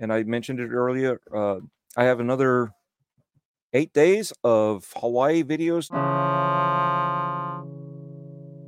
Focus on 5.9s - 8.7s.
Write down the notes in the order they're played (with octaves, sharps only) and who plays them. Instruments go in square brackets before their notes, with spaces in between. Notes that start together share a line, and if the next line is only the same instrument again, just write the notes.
[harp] C#3 E3 C#4 [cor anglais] F3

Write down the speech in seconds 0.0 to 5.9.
and I mentioned it earlier. Uh, I have another eight days of Hawaii videos